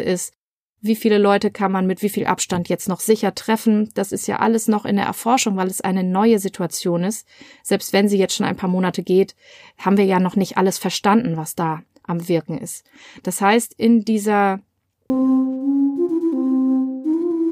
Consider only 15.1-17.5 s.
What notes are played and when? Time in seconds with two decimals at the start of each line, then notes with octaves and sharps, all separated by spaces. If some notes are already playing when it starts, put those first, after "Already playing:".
Already playing: C4
15.62 C#4
15.97 F4
16.10 E4
16.22 E4
16.33 C4
17.04 D#4
17.14 E4
17.22 F4
17.31 E4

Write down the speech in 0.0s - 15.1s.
ist wie viele Leute kann man mit wie viel Abstand jetzt noch sicher treffen. Das ist ja alles noch in der Erforschung, weil es eine neue Situation ist. Selbst wenn sie jetzt schon ein paar Monate geht, haben wir ja noch nicht alles verstanden, was da am Wirken ist. Das heißt, in dieser,